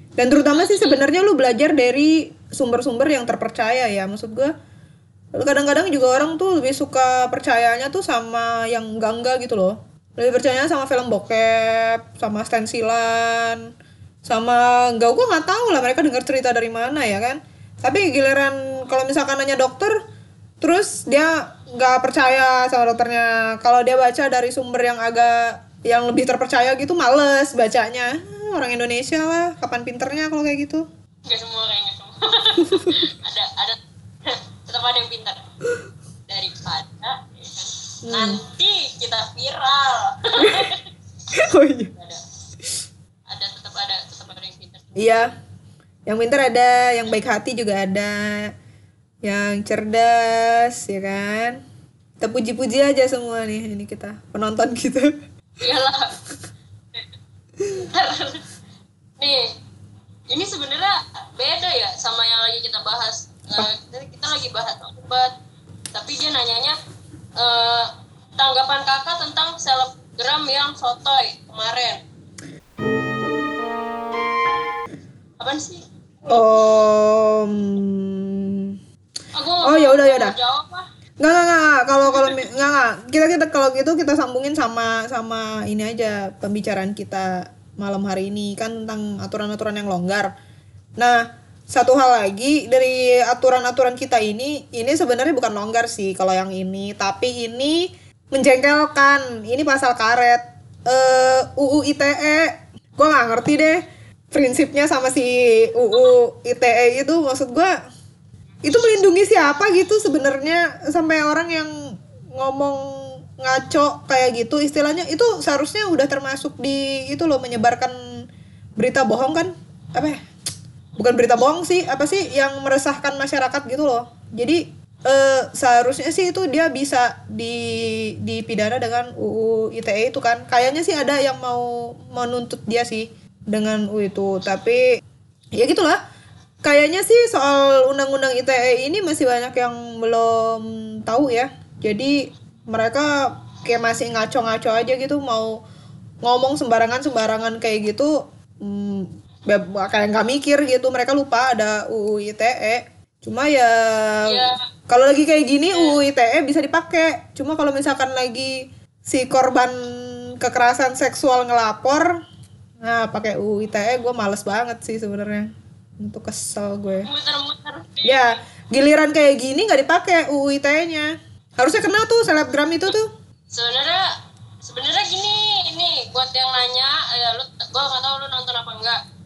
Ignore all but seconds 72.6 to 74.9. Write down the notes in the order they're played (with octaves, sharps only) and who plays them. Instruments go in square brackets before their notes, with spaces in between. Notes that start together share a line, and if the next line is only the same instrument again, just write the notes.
[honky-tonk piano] A2 C3 A4 [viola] D#5
[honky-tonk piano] D4 A4
[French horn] A#3
[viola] A#4 C6
[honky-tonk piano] G#5 A6 C#7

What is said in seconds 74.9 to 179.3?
Apaan sih? Om. aku Oh, ya udah, ya udah. ah Nggak, nggak, nggak, kalau kalau nggak, nggak. Kita kita kalau gitu kita sambungin sama sama ini aja pembicaraan kita malam hari ini kan tentang aturan-aturan yang longgar. Nah, satu hal lagi dari aturan-aturan kita ini, ini sebenarnya bukan longgar sih kalau yang ini, tapi ini menjengkelkan. Ini pasal karet. Eh UU ITE, gue nggak ngerti deh prinsipnya sama si UU ITE itu maksud gue itu melindungi siapa gitu sebenarnya sampai orang yang ngomong ngaco kayak gitu istilahnya itu seharusnya udah termasuk di itu loh menyebarkan berita bohong kan? Apa ya? bukan berita bohong sih apa sih yang meresahkan masyarakat gitu loh. Jadi eh, seharusnya sih itu dia bisa di dipidana dengan UU ITE itu kan. Kayaknya sih ada yang mau menuntut dia sih dengan UU itu. Tapi ya gitulah. Kayaknya sih soal undang-undang ITE ini masih banyak yang belum tahu ya. Jadi mereka kayak masih ngaco-ngaco aja gitu mau ngomong sembarangan sembarangan kayak gitu hmm, be- kayak nggak mikir gitu. Mereka lupa ada UU ITE cuma ya Iya. kalau lagi kayak gini UU ITE bisa dipakai. Cuma kalau misalkan lagi si korban kekerasan seksual ngelapor nah pakai UU ITE gue males banget sih sebenarnya. Untuk kesel gue. Muter-muter ya giliran kayak gini nggak dipakai UU ITE-nya harusnya kena tuh selebgram itu tuh. Sebenarnya sebenarnya gini ini buat yang nanya ya lu gua nggak tahu lu nonton apa enggak.